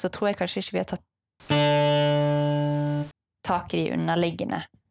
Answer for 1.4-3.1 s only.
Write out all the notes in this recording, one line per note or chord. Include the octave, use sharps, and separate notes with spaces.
D3 D4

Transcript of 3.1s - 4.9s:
tak i de underliggende